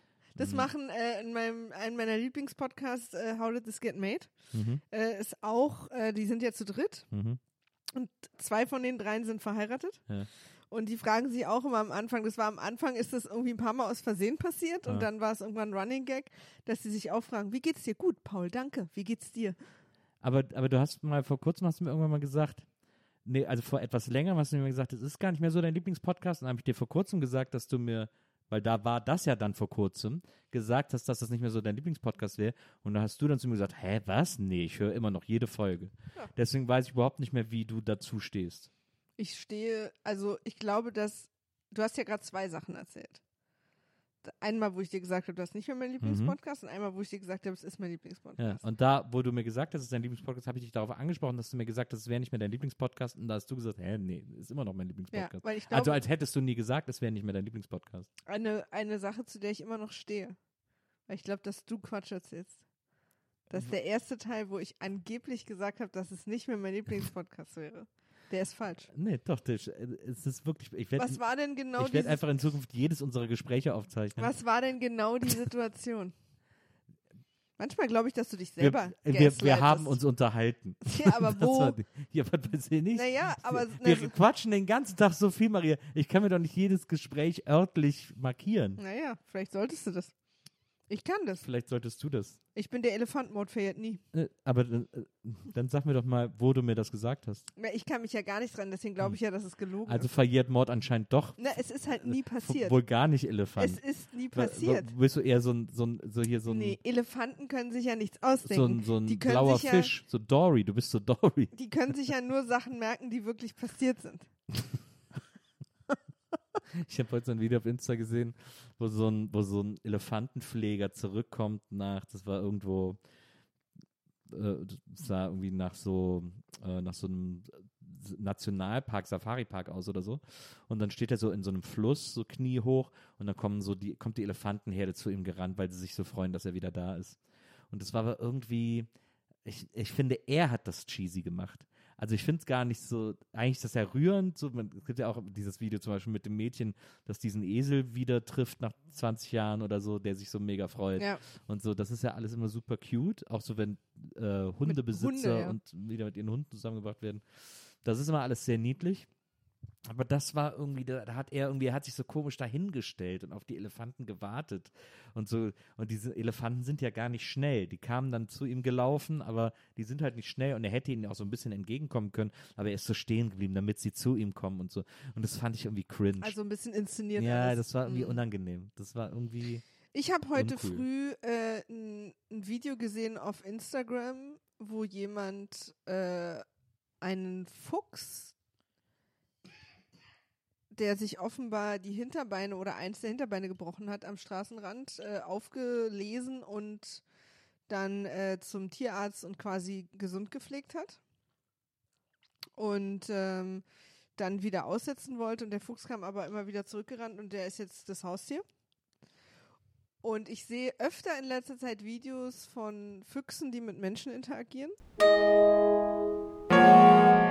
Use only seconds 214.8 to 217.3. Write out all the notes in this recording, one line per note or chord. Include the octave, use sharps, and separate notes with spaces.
G#3 E4 G#4 D#5
B2 F3 G3 G#3 A#3 C#5 F#5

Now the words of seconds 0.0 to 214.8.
Das Mhm. machen äh, in meinem einem meiner Lieblingspodcasts, äh, How Did This Get Made, Mhm, äh, ist auch, äh, die sind ja zu dritt mhm, und zwei von den dreien sind verheiratet. ja. Und die fragen sich auch immer am Anfang, das war am Anfang, ist das irgendwie ein paar Mal aus Versehen passiert und Ja. dann war es irgendwann ein Running Gag, dass sie sich auch fragen, wie geht's dir? Gut, Paul, danke. Wie geht's dir? Aber, aber du hast mal vor kurzem hast du mir irgendwann mal gesagt, nee, also vor etwas länger hast du mir gesagt, es ist gar nicht mehr so dein Lieblingspodcast. Und dann habe ich dir vor kurzem gesagt, dass du mir, weil da war das ja dann vor kurzem, gesagt hast, dass das nicht mehr so dein Lieblingspodcast wäre. Und da hast du dann zu mir gesagt, hä, was? Nee, ich höre immer noch jede Folge. Ja. Deswegen weiß ich überhaupt nicht mehr, wie du dazu stehst. Ich stehe, also ich glaube, dass, du hast ja gerade zwei Sachen erzählt. Einmal, wo ich dir gesagt habe, das ist nicht mehr mein Lieblingspodcast und einmal, wo ich dir gesagt habe, es ist mein Ja. Lieblingspodcast. Und da, wo du mir gesagt hast, es ist dein Lieblingspodcast, habe ich dich darauf angesprochen, dass du mir gesagt hast, es wäre nicht mehr dein Lieblingspodcast. Und da hast du gesagt, hä, nee, ist immer noch mein Lieblingspodcast. ich glaube- also als hättest du nie gesagt, es wäre nicht mehr dein Lieblingspodcast. eine, eine Sache, zu der ich immer noch stehe. Weil ich glaube, dass du Quatsch erzählst. Das ist der erste Teil, wo ich angeblich gesagt habe, dass es nicht mehr mein Lieblingspodcast wäre. Der ist falsch. Nee, doch, das, es ist wirklich, ich werde Was war denn genau ich werde dieses, einfach in Zukunft jedes unserer Gespräche aufzeichnen. was war denn genau die Situation? Manchmal glaube ich, dass du dich Wir, selber wir, wir gaslightest. haben uns unterhalten. Ja, aber Das wo? war die- ja, was weiß ich nicht. Naja, aber wir na, quatschen den ganzen Tag so viel, Maria. Ich kann mir doch nicht jedes Gespräch örtlich markieren. naja, vielleicht solltest du das. Ich kann das. Vielleicht solltest du das. Ich bin der Elefant-Mode nie. Äh, Aber äh, dann sag mir doch mal, wo du mir das gesagt hast. Na, Ich kann mich ja gar nicht dran, deswegen glaube ich ja, dass es gelogen Also ist. verjährt Mord anscheinend doch. Na, es ist halt nie passiert. Wohl gar nicht Elefant. Es ist nie passiert. Bist du eher so ein, so ein, so hier so ein, Nee, Elefanten können sich ja nichts so ausdenken. ein, so ein die blauer sich ja, Fisch, so Dory, du bist so Dory. Die können sich ja nur Sachen merken, die wirklich passiert sind. Ich habe heute so ein Video auf Insta gesehen, wo so ein, wo so ein Elefantenpfleger zurückkommt nach, das war irgendwo, äh, sah irgendwie nach so, äh, nach so einem Nationalpark, Safari-Park aus oder so. Und dann steht er so in so einem Fluss, so kniehoch, und dann kommen so die, kommt die Elefantenherde zu ihm gerannt, weil sie sich so freuen, dass er wieder da ist. Und das war aber irgendwie, ich, ich finde, er hat das cheesy gemacht. Also ich finde es gar nicht so, eigentlich ist das ja rührend, so, man, es gibt ja auch dieses Video zum Beispiel mit dem Mädchen, das diesen Esel wieder trifft nach 20 Jahren oder so, der sich so mega freut. Ja. Und so, das ist ja alles immer super cute, auch so wenn äh, Hundebesitzer Hunde, ja. und wieder mit ihren Hunden zusammengebracht werden. Das ist immer alles sehr niedlich. Aber das war irgendwie, da, hat er irgendwie, er hat sich so komisch dahingestellt und auf die Elefanten gewartet und so. Und diese Elefanten sind ja gar nicht schnell. Die kamen dann zu ihm gelaufen, aber die sind halt nicht schnell und er hätte ihnen auch so ein bisschen entgegenkommen können, aber er ist so stehen geblieben, damit sie zu ihm kommen und so. Und das fand ich irgendwie cringe. Also ein bisschen inszeniert. ja, alles. das war irgendwie Mhm. unangenehm. Das war irgendwie. Ich habe heute Uncool. früh äh, ein, ein Video gesehen auf Instagram, wo jemand äh, einen Fuchs, der sich offenbar die Hinterbeine oder eins der Hinterbeine gebrochen hat, am Straßenrand äh, aufgelesen und dann äh, zum Tierarzt und quasi gesund gepflegt hat. Und ähm, dann wieder aussetzen wollte und der Fuchs kam aber immer wieder zurückgerannt und der ist jetzt das Haustier. Und ich sehe öfter in letzter Zeit Videos von Füchsen, die mit Menschen interagieren.